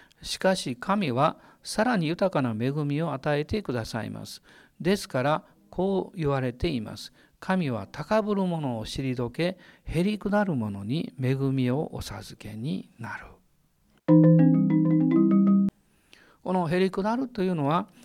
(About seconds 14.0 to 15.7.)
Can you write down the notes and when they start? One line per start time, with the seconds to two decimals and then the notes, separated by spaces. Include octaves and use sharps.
14.08 E3 D#4
14.24 E3
14.39 C4 D4
14.54 G3
14.70 E3 D#4
14.85 E3
14.91 D#4
15.01 C4
15.11 G3 E4
15.31 G3
15.47 G3